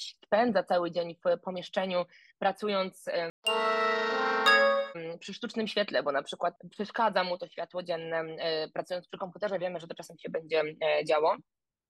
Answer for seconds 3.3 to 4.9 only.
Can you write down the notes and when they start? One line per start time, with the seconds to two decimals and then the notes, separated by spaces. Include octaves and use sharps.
3.47 A3 A#4 E5 F7
4.11 C4
4.46 C#5 D#6 G#6